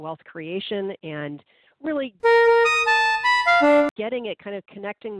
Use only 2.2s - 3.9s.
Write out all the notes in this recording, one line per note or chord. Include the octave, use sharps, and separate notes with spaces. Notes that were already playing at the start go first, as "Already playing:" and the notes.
A#4
A#4
D#6
A5
B5
F5
D4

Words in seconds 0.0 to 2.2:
wealth creation and really